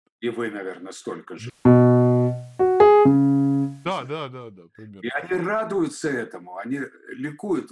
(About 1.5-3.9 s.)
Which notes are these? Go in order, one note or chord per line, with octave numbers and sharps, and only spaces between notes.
B2
F#4
G#4
C#3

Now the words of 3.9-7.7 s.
Да, да, да, да. Примерно. И они радуются этому, они ликуют.